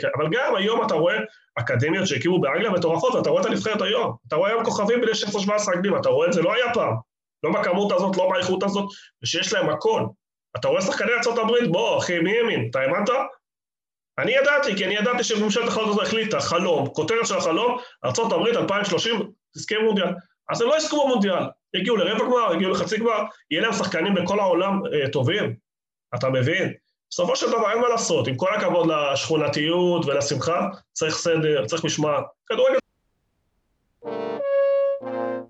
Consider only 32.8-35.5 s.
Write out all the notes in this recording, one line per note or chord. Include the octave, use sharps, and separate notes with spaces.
A#2 D3 G3 A3 D4 A#4
C#5
A#2 C4 C5